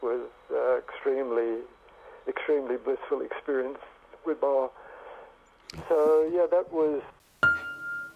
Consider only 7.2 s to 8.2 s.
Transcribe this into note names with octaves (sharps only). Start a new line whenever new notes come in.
F6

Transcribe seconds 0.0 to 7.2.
was uh, extremely extremely blissful experience with Baba. So yeah, that was